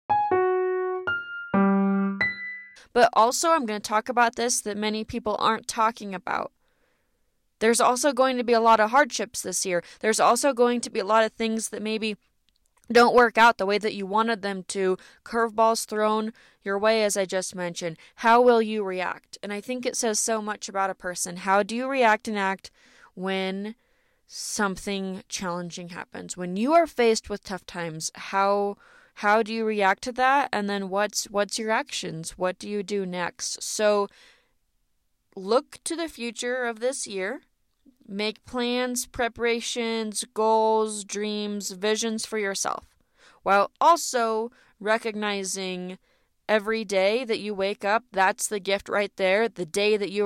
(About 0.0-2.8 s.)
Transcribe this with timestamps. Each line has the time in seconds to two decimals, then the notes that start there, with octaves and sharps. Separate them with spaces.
0.10 G#5
0.31 F#4
1.07 F6
1.54 G3
2.21 B6